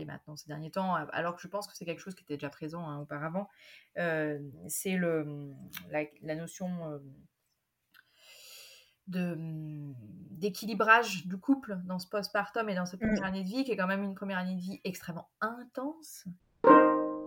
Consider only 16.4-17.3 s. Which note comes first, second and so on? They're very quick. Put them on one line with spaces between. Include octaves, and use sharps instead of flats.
A#4 C5 D#4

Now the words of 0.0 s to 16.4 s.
maintenant ces derniers temps, alors que je pense que c'est quelque chose qui était déjà présent hein, auparavant. Euh, c'est le, la, notion euh, d'équilibrage du couple dans ce postpartum et dans cette première mmh. année de vie, qui est quand même une première année de vie extrêmement intense,